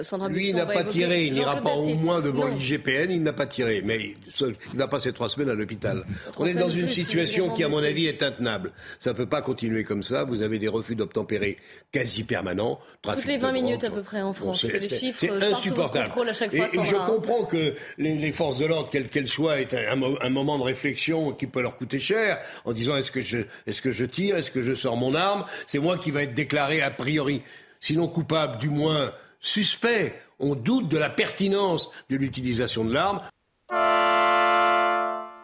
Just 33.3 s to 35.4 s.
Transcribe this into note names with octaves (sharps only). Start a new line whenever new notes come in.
A3 F4 D5 E5